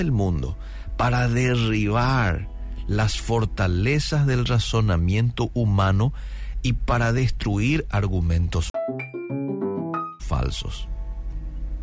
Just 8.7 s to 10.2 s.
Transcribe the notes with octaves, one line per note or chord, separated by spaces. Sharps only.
E5
C3
D7
F4
C#3
G3
G2
E3
D#6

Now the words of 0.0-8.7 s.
del mundo, para derribar las fortalezas del razonamiento humano y para destruir argumentos